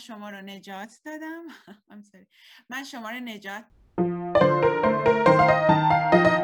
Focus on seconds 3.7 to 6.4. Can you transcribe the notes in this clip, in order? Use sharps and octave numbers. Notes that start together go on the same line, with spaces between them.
F3
D5
D3 C5
A#4
A3 C5
A#4
D#3 C5
F5
D#5
D#3 A5
F5
F3 D#5
D#5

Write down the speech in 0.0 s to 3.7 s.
شما رو نجات دادم من شما رو نجات